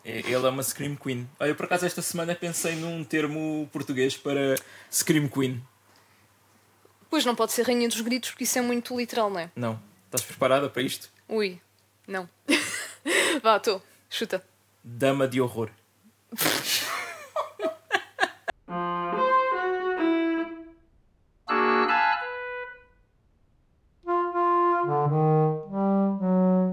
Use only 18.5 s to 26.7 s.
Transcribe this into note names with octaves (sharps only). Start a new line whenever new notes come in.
F3
C5
F#4
E4
A#3 D4 F#4 G#4 E6 F#6
F5 G#5 A5 B5 E6 F#6
B4
F4
F4
D3
D#3
G3
F#3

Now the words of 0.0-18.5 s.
É- Ele é uma Scream Queen. Olha, eu por acaso esta semana pensei num termo português para Scream Queen. Pois não pode ser rainha dos gritos porque isso é muito literal, não é? Não. Estás preparada para isto? Ui, não. Vá, estou. Chuta. Dama de horror.